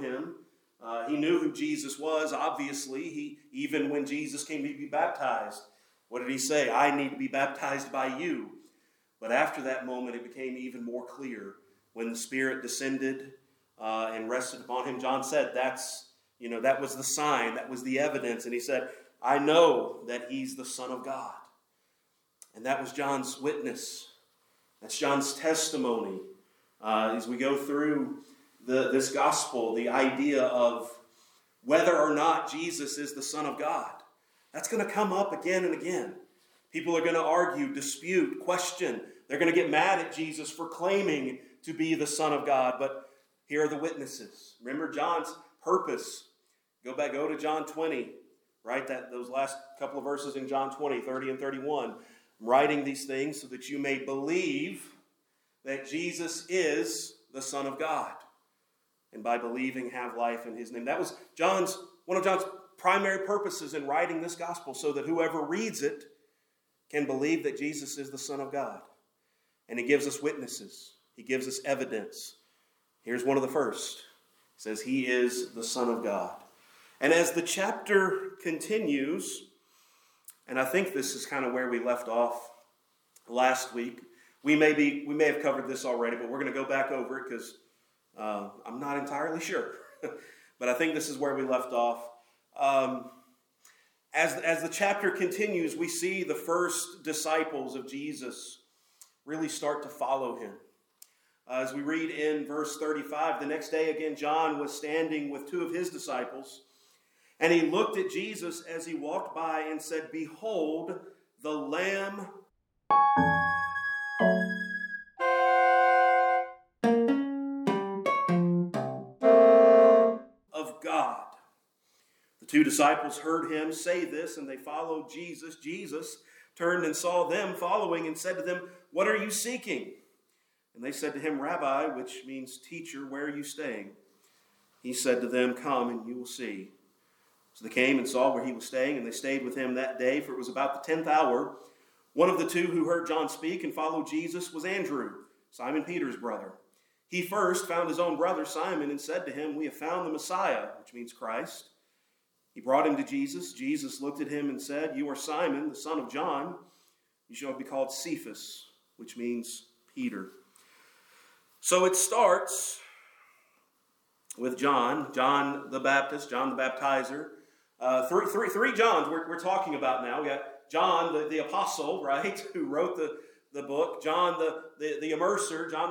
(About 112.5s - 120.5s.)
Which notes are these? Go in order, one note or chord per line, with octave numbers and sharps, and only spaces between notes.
G#5 C#6
A1 F2 D4 G#6
G#6
F#3 A3 B5
F4 C5 F#5
A#3
C#4
G3
C#5
F3
C2
G3 A3 A#3 C4